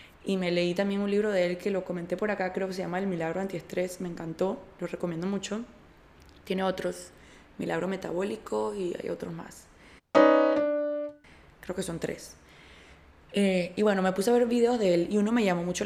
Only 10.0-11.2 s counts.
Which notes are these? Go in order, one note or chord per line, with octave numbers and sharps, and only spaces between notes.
C#4 D#4 B4 D5
D4